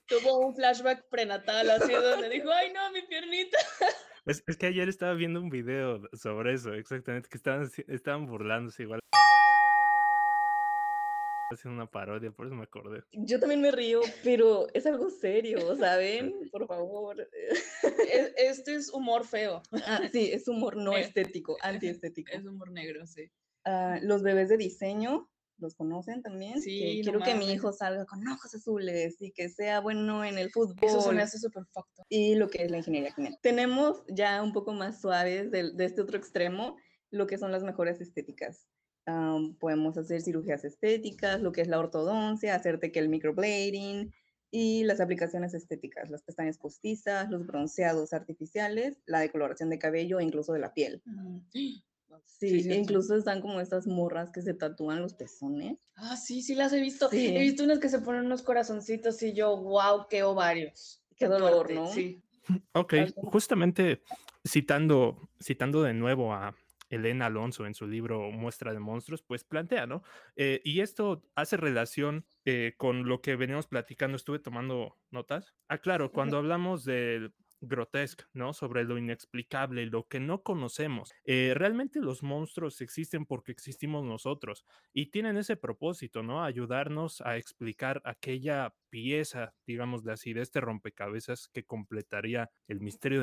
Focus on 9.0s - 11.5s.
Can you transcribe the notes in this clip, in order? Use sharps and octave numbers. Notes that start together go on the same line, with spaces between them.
G#5 D6 A#6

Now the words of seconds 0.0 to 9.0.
Tuvo un flashback prenatal así donde dijo, ay, no, mi piernita. Es, que ayer estaba viendo un video sobre eso, exactamente, que estaban, estaban burlándose, igual